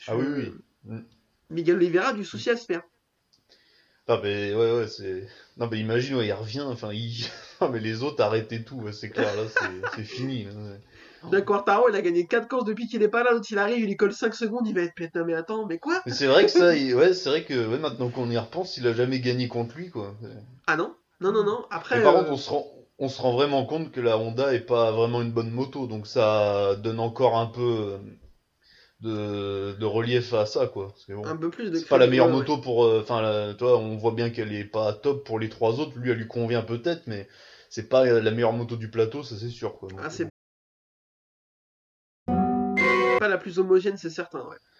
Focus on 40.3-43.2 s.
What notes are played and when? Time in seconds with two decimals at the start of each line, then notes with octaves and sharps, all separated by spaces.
42.28 G3 B3
42.77 F#4 B4 C5 C7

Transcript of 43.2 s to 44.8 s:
pas la plus homogène, c'est certain, ouais.